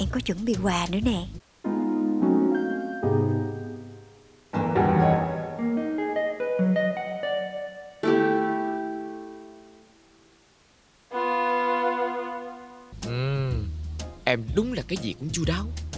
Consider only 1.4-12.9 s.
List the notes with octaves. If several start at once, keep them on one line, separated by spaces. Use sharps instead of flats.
G#3 B3 D#4 F4
F#3 A3 C4 C#4 D#4 F#4
F5 G6
G#2 C3 B3 D#4 G4 G#4
G1 D2 E3 A#3
F#1 E2 D#3 G3
C#5 D#5
A#3
D#4
G#4
D#5
B4
F#3
D#5
F#5
D5
A3 E4 G4
B3 F4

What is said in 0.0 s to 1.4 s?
Em có chuẩn bị quà nữa nè.